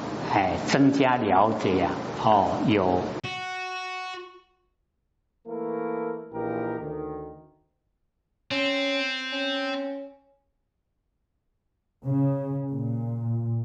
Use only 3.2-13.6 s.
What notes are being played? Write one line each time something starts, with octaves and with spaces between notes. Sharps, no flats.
F#4
E3 A3 A#3 E4 A#4
A#1 A#2 E3 D#4 G4 A#4
D2 D#3
C4 C#4
C#4
C#3
A#2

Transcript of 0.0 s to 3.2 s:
哎增加了解呀哦有